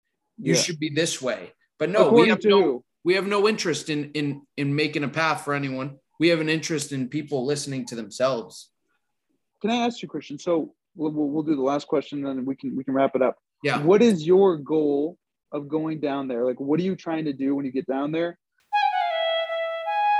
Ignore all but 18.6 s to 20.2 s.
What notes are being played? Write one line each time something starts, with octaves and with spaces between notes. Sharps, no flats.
G#5
G5
F#5
F5
E5
E5
G#5